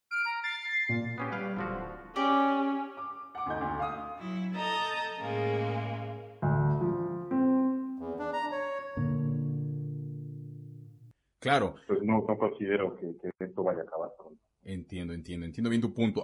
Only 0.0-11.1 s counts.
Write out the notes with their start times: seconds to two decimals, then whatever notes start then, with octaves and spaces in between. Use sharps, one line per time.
0.11 F6 D7
0.25 A#5
0.44 A6 C7
0.89 A#2
1.18 B3 C#4 G4
1.32 G3 B4 F5 G5
1.57 D1 D3 F3 F#4
2.16 C#4 G4 D5 D6
2.97 D6
3.35 F#5 D6
3.46 D2 D#4 G6
3.61 D2
3.79 F5 D#6
4.19 F#3 E4
4.55 A4 D#5 A5 A#5 D#6 G6
5.19 A2 C#3 G#3 A#3
6.42 D2
6.81 F3
7.31 C4
7.98 E2
8.19 D4
8.33 A#5
8.52 C#5
8.97 A#2 D3 A#3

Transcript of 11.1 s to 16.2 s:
Claro. Pues no, no considero que, que esto vaya a acabar pronto. Entiendo, entiendo, entiendo bien tu punto.